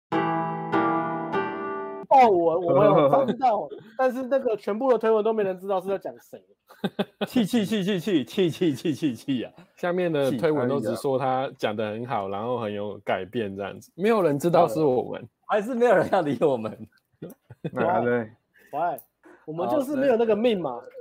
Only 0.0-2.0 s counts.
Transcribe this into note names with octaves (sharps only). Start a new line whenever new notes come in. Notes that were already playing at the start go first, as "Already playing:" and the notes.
E3 A3 E4 G4
E3 G3 A#3 D4
A3 D4 G4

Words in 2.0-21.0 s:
爆文我们有知道，但是那个全部的推文都没人知道是在讲谁。气气气气气气气气气气呀！下面的推文都只说他讲的很好，然后很有改变这样子，没有人知道是我们，还是没有人要理我们。对对，喂，我们就是没有那个命嘛。